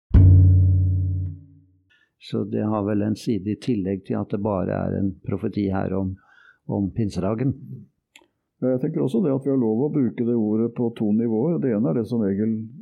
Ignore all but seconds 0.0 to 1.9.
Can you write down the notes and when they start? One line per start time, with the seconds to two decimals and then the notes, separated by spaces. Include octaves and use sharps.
0.14 F#2 D3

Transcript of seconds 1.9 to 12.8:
Så det har vel en side i tillegg til at det bare er en profeti her om, om pinsedagen. Jeg tenker også det at vi har lov å bruke det ordet på to nivåer. Det ene er det som Egil